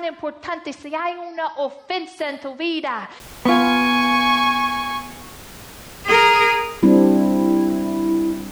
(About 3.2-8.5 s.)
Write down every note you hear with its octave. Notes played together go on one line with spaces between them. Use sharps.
B3 F4 G#5 C#6
G#4 A#4
G3 C4 D4 E4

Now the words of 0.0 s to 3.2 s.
importante si hay una ofensa en tu vida,